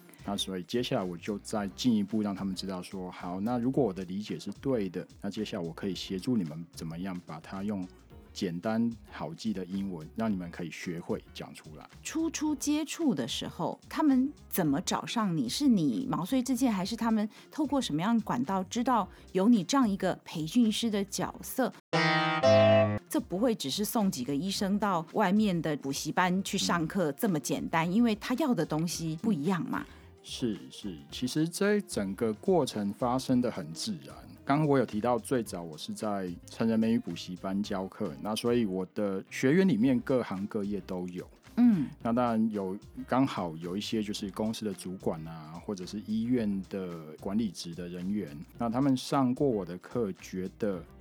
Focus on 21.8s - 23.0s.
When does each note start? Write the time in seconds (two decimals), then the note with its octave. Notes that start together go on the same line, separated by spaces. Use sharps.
21.93 D#3 E3
22.43 G#2 C4 E5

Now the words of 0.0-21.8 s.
那所以接下来我就再进一步让他们知道说，好，那如果我的理解是对的，那接下来我可以协助你们怎么样把它用。简单好记的英文，让你们可以学会讲出来。初初接触的时候，他们怎么找上你？是你毛遂自荐，还是他们透过什么样管道知道有你这样一个培训师的角色？